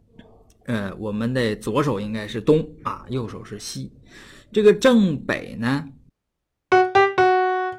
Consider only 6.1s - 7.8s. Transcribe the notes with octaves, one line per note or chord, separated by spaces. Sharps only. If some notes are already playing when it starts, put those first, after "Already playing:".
F#4
G4
F#4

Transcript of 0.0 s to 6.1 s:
呃，我们的左手应该是东啊，右手是西。这个正北呢，